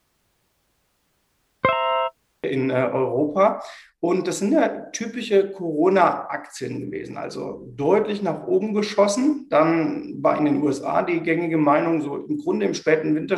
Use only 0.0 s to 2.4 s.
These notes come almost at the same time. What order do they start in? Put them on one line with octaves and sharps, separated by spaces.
C5 E5 A#5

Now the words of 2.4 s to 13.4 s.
in äh, Europa. Und das sind ja typische Corona-Aktien gewesen, also deutlich nach oben geschossen. Dann war in den USA die gängige Meinung so im Grunde im späten Winter